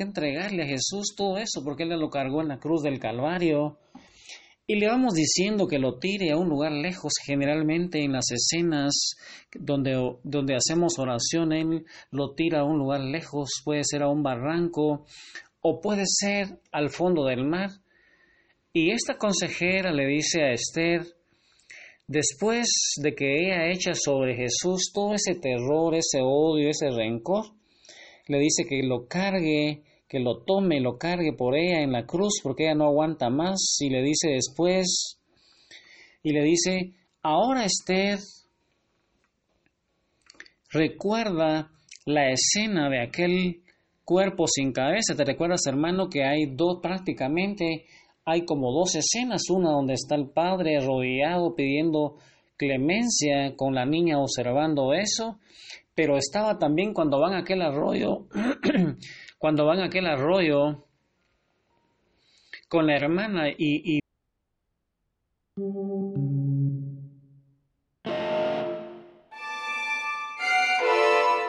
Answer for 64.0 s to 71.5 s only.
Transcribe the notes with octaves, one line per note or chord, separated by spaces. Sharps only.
G3
C#3
A3 F4 D#5
A5 D6
F#5 F6 C7 D7
F4 A4 B4 D5 B5 E6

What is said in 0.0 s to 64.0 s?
entregarle a Jesús todo eso porque Él lo cargó en la cruz del Calvario. Y le vamos diciendo que lo tire a un lugar lejos, generalmente en las escenas donde, donde hacemos oración, Él lo tira a un lugar lejos, puede ser a un barranco o puede ser al fondo del mar. Y esta consejera le dice a Esther, después de que ella echa sobre Jesús todo ese terror, ese odio, ese rencor, le dice que lo cargue que lo tome, lo cargue por ella en la cruz porque ella no aguanta más y le dice después, y le dice, ahora Esther, recuerda la escena de aquel cuerpo sin cabeza. ¿Te recuerdas, hermano, que hay dos prácticamente, hay como dos escenas, una donde está el padre rodeado pidiendo clemencia con la niña observando eso, pero estaba también cuando van a aquel arroyo cuando van a aquel arroyo con la hermana y,